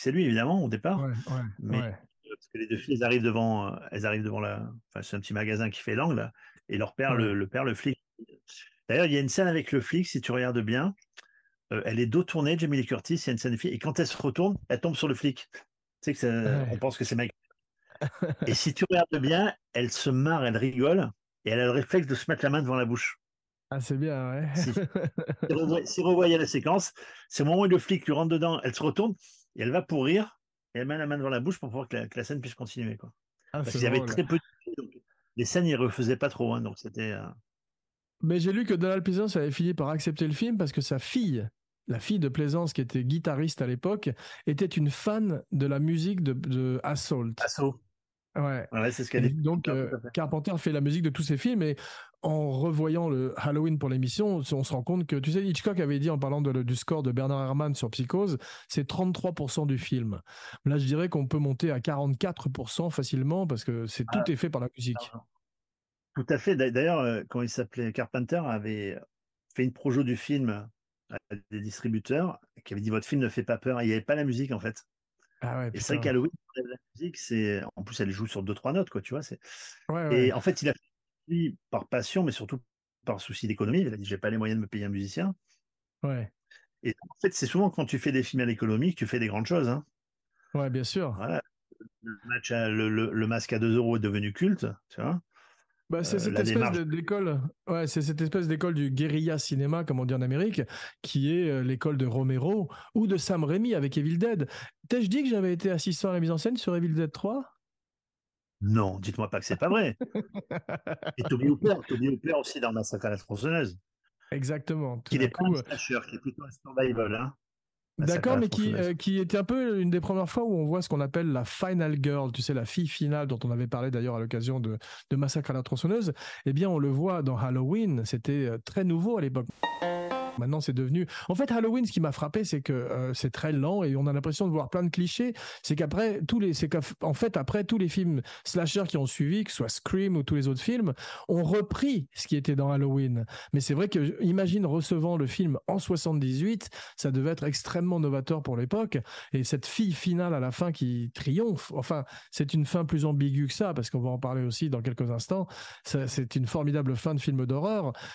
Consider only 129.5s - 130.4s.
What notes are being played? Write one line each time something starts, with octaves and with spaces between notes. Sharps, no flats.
A#5
F3
C4